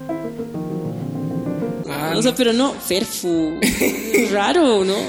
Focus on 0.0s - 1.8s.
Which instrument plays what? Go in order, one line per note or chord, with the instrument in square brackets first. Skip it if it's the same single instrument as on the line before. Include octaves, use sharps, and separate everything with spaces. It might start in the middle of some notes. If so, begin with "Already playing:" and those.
Already playing: [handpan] D#3 [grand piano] C4
[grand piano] E4
A#3
A#3
[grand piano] D#3 [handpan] F3
[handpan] E3 [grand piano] F#3
[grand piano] A#2 [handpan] D3
[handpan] D3 [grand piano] C4
[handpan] D#3 [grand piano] C4
[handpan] E3
[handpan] F3 [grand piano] C4
[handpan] F#3 [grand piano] D4
[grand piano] A#3